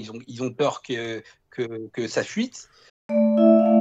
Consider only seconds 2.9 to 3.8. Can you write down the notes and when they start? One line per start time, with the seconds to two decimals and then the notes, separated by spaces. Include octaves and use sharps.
3.09 A3 D5
3.37 E4 E5
3.59 F5
3.66 A3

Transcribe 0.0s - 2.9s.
Ils ont, ils ont peur que, que, que ça fuite.